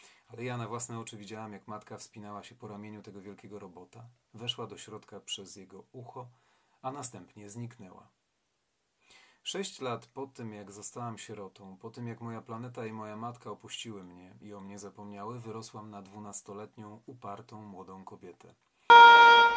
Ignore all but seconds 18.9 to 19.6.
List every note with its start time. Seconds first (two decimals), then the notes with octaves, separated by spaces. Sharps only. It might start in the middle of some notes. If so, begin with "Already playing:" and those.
Already playing: A#4